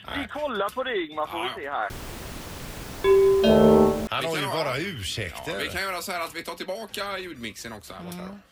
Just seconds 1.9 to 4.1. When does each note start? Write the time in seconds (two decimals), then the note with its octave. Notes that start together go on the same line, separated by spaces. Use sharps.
3.04 G4
3.44 D#2 A3 D5 E5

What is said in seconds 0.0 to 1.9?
Vi kollar på det Ingmar, får vi se här.